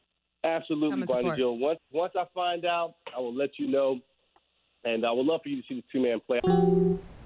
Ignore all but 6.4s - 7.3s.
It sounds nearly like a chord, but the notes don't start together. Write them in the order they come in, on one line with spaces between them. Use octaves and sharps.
F#4 F3 G4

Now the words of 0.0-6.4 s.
Absolutely, Bonnie. Joe. Once once I find out, I will let you know, and I would love for you to see the two man play.